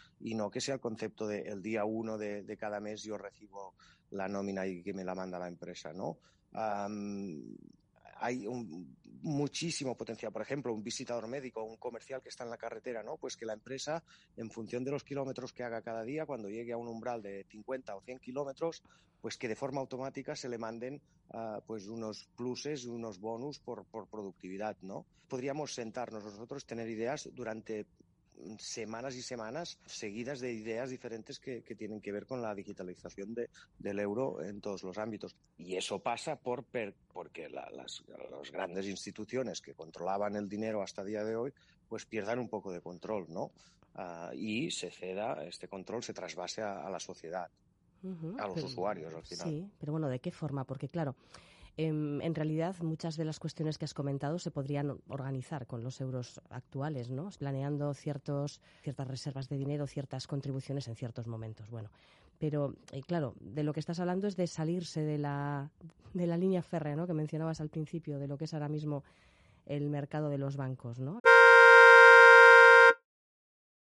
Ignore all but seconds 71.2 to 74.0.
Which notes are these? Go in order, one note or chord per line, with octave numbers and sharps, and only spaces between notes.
A#4 C5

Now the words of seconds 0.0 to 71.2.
y no que sea el concepto de el día uno de, de cada mes yo recibo la nómina y que me la manda la empresa, ¿no? Hay un, muchísimo potencial. Por ejemplo, un visitador médico, un comercial que está en la carretera, ¿no? Pues que la empresa, en función de los kilómetros que haga cada día, cuando llegue a un umbral de 50 o 100 kilómetros, pues que de forma automática se le manden uh, pues unos pluses, unos bonus por, por productividad, ¿no? Podríamos sentarnos nosotros, tener ideas durante semanas y semanas seguidas de ideas diferentes que, tienen que ver con la digitalización de, del euro en todos los ámbitos. Y eso pasa por porque las, grandes instituciones que controlaban el dinero hasta el día de hoy, pues pierdan un poco de control, ¿no? Ah, y se ceda, este control se trasvase a, la sociedad, a los usuarios al final. Sí, pero bueno, ¿de qué forma? Porque claro, Em, en realidad, muchas de las cuestiones que has comentado se podrían organizar con los euros actuales, ¿no? Planeando ciertos, ciertas reservas de dinero, ciertas contribuciones en ciertos momentos. Bueno, pero eh, claro, de lo que estás hablando es de salirse de la, de la línea férrea, ¿no? Que mencionabas al principio, de lo que es ahora mismo el mercado de los bancos, ¿no?